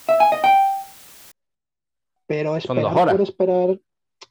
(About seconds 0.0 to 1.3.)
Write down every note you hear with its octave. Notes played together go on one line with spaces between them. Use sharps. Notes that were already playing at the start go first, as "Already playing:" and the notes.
E5
G#5
D#5
G5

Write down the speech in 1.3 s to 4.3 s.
Pero Son dos esperar por horas. esperar